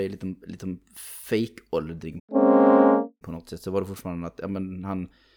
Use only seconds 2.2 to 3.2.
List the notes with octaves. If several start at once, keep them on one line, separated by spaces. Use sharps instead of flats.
G#3 A#3 C4 C#4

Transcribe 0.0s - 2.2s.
det är lite, lite fake-åldring